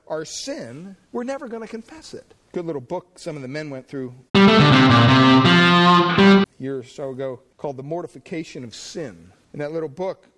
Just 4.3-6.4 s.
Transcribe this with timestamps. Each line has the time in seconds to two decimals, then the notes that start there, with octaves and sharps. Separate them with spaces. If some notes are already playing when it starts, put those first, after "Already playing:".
4.35 G3
4.48 A3
4.60 D3
4.72 C3
4.90 A#2
5.08 C3
5.45 F3
6.19 G3